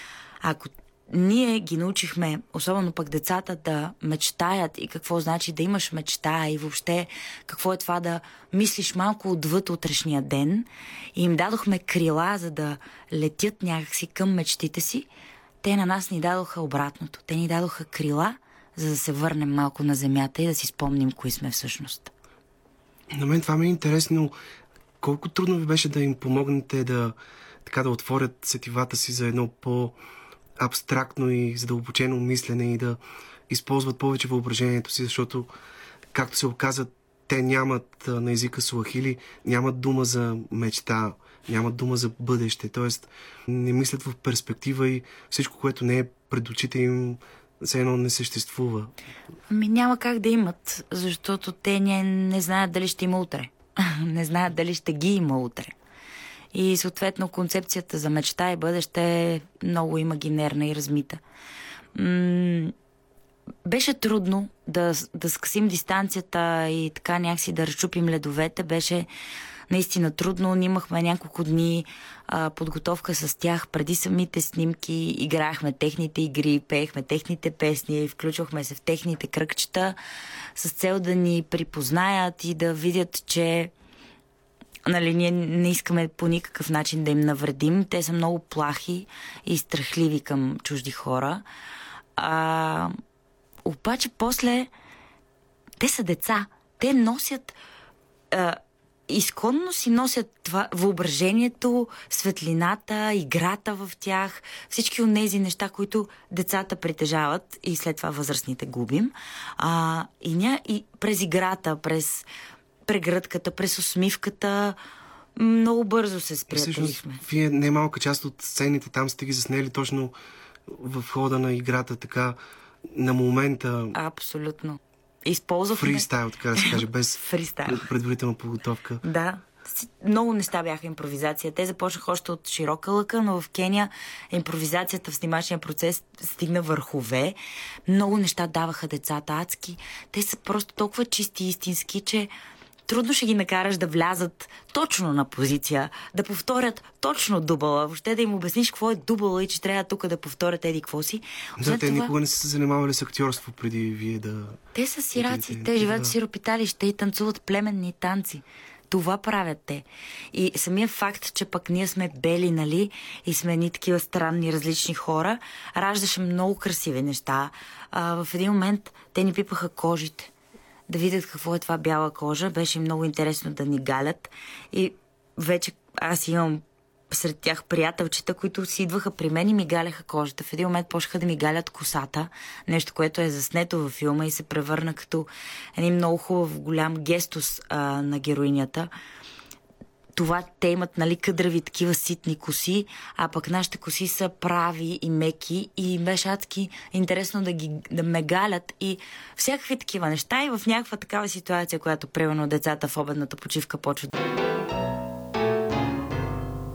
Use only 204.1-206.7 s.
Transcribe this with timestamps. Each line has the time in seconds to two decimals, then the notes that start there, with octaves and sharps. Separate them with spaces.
204.13 D#3 G3 B3 C4 F4 F#4
204.37 E3 G3 B3 G4 A4
204.69 B1 E5 A#5
205.34 A#2 A3 F#4 G4 A4 G#5
205.70 D2 A#2 C#3 F4 G#4
206.11 G1 C3 D#3 C5